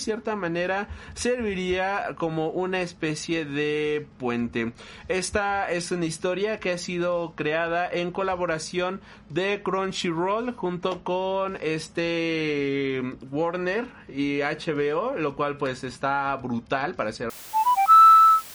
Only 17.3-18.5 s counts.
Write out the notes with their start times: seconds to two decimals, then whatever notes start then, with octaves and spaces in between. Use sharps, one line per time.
17.54 A5
17.65 B5
17.76 G5
17.88 E6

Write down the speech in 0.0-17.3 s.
cierta manera serviría como una especie de puente. Esta es una historia que ha sido creada en colaboración de Crunchyroll junto con este Warner y HBO, lo cual pues está brutal para ser